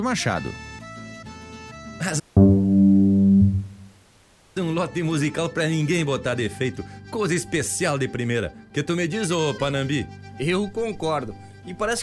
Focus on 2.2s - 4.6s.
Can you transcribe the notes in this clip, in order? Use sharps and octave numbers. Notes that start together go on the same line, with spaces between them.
G2